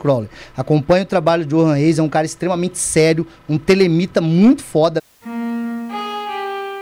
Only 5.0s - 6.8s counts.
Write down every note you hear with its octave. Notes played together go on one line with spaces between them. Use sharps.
A#3
G#4
G4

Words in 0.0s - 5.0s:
Crowley. Acompanhe o trabalho de Johan Reis, é um cara extremamente sério, um telemita muito foda